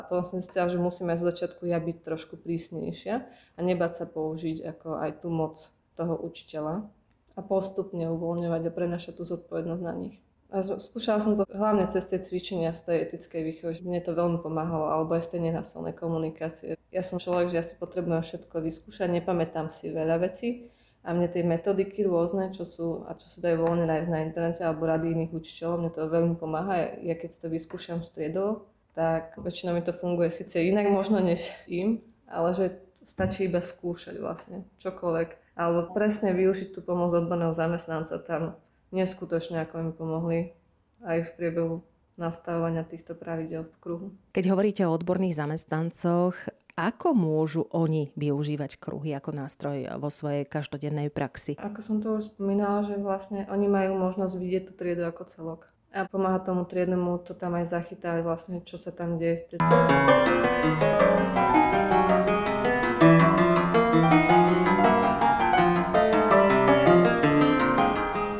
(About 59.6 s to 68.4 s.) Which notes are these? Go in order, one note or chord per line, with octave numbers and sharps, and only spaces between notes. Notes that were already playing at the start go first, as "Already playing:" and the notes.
Already playing: E2
A#3 B4 C#5
C#3
C4 C5 D5
A#2
B3
D#3
G#3 C#5 D#5
D#5
F#2 C5 D5
C4
B2 F5 G5
A5
D#4 F#5 G#5
G3 F5 G5
F#3 F#5 G#5
F#2 D#5 F5
G#3
C3
B3
A#2
E3 D5 E5
F#2
F3
F2
A#3
E3
G5
D#4 E5 F#5
F3 F#5 G#5
F#3
G2
F5
A#3 E5 F#5
C#3 F5 G5
A#3 G#5 A#5
A#2 G5 A5
F#5
F3 F5 G5
F#2
A3 D#5 F5
G#2
G3 D5 E5
C3
C#4 D5 E5
F3 D#5 F5
A#3
D3
C4
A#2
G#3 F5 G5
G#2
G#3